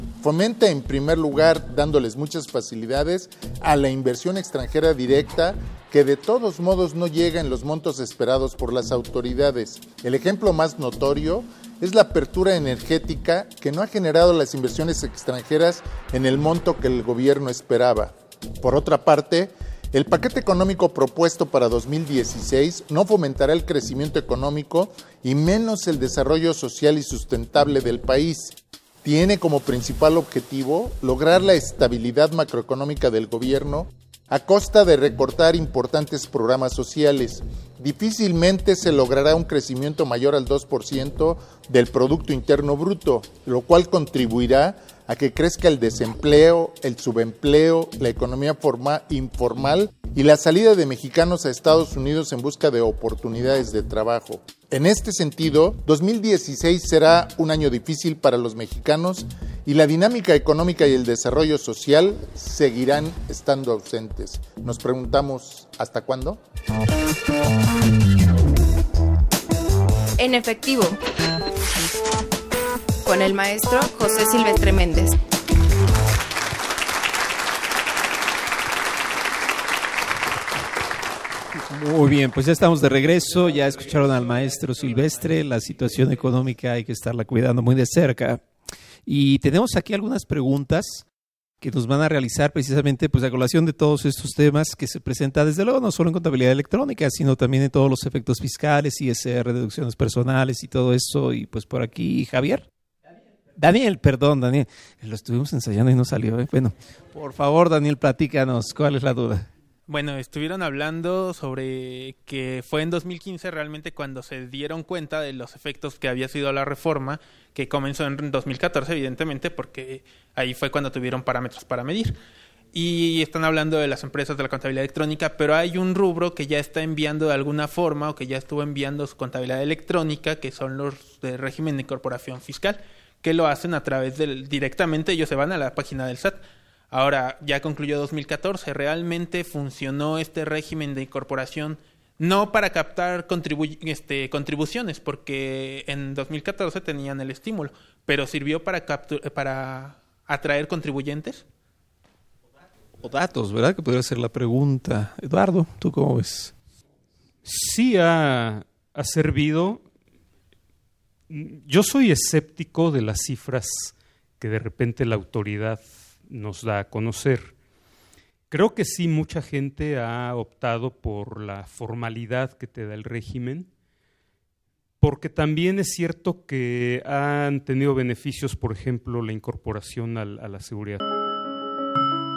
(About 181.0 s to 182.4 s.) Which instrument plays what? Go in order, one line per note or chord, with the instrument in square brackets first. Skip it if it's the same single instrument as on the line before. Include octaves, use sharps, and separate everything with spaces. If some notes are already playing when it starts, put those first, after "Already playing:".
Already playing: [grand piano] G#3 C#4 [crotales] E6
[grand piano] G#4
G#4
C#4
G#4
C#4
[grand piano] C#3 [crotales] E6
[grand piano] E4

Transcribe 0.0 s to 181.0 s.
Fomenta en primer lugar dándoles muchas facilidades a la inversión extranjera directa que de todos modos no llega en los montos esperados por las autoridades. El ejemplo más notorio es la apertura energética que no ha generado las inversiones extranjeras en el monto que el gobierno esperaba. Por otra parte, el paquete económico propuesto para 2016 no fomentará el crecimiento económico y menos el desarrollo social y sustentable del país. Tiene como principal objetivo lograr la estabilidad macroeconómica del gobierno a costa de recortar importantes programas sociales. Difícilmente se logrará un crecimiento mayor al 2% del Producto Interno Bruto, lo cual contribuirá a que crezca el desempleo, el subempleo, la economía informal y la salida de mexicanos a Estados Unidos en busca de oportunidades de trabajo. En este sentido, 2016 será un año difícil para los mexicanos y la dinámica económica y el desarrollo social seguirán estando ausentes. Nos preguntamos, ¿hasta cuándo? En efectivo con el maestro José Silvestre Méndez. Muy bien, pues ya estamos de regreso, ya escucharon al maestro Silvestre, la situación económica hay que estarla cuidando muy de cerca. Y tenemos aquí algunas preguntas que nos van a realizar precisamente pues a colación de todos estos temas que se presentan desde luego no solo en contabilidad electrónica, sino también en todos los efectos fiscales, ISR, deducciones personales y todo eso. Y pues por aquí, Javier. Daniel, perdón, Daniel. Lo estuvimos ensayando y no salió. ¿eh? Bueno, por favor, Daniel, platícanos. ¿Cuál es la duda? Bueno, estuvieron hablando sobre que fue en 2015 realmente cuando se dieron cuenta de los efectos que había sido la reforma, que comenzó en 2014, evidentemente, porque ahí fue cuando tuvieron parámetros para medir. y están hablando de las empresas de la contabilidad electrónica, pero hay un rubro que ya está enviando de alguna forma o que ya estuvo enviando su contabilidad electrónica, que son los de régimen de incorporación fiscal, que lo hacen a través del directamente ellos se van a la página del SAT. Ahora ya concluyó 2014, realmente funcionó este régimen de incorporación no para captar este, contribuciones, porque en 2014 tenían el estímulo, pero sirvió para, para atraer contribuyentes o datos, ¿verdad? Que podría ser la pregunta. Eduardo, ¿tú cómo ves? Sí ha, ha servido. Yo soy escéptico de las cifras que de repente la autoridad nos da a conocer. Creo que sí, mucha gente ha optado por la formalidad que te da el régimen, porque también es cierto que han tenido beneficios, por ejemplo, la incorporación a la seguridad